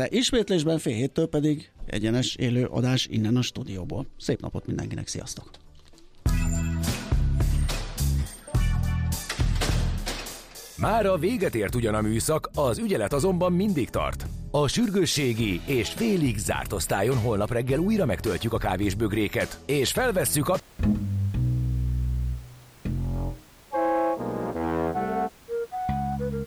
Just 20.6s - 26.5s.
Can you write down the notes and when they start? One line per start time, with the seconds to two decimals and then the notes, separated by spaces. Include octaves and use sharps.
20.79 E2 G#2
20.95 G2
21.34 B1
22.85 F1
23.73 E4 C5 C#5 E5 G#5
24.17 B1 B2 F3 G3 G#3 A#3
24.54 E2
24.94 C2 A3 F#5
25.49 A#4
25.71 F#5
25.89 C#2
26.19 B4
26.32 A#4